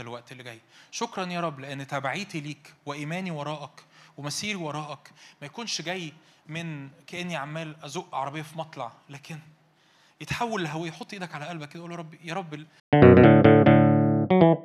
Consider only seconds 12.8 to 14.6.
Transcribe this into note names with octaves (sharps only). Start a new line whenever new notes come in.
D3
F#2 B2
B2
A2 D3
A2 D3
A2 D3
F#3
E3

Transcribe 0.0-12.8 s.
الوقت اللي جاي. شكرا يا رب لأن تبعيتي ليك وإيماني وراءك ومسيري وراءك ما يكونش جاي من كأني عمال أزق عربية في مطلع لكن يتحول لهوية. حط إيدك على قلبك كده قول يا رب يا رب